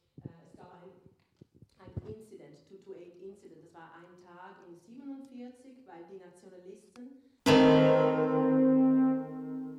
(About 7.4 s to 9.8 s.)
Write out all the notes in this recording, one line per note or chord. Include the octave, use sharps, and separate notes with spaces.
D#3 A3 C4 B4